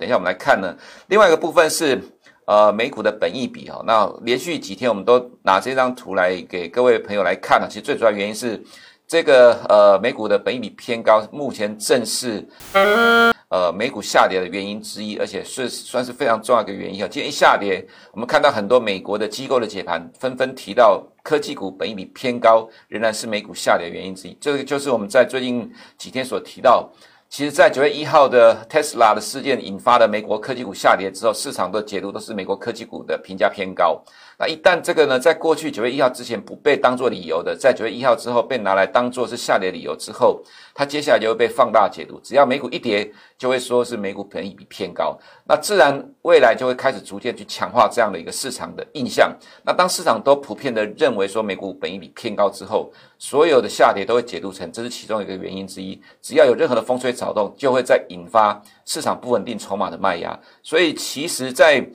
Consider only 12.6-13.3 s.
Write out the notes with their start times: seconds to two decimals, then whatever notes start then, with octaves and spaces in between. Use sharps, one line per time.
12.75 G3
12.84 G#3
12.95 A#3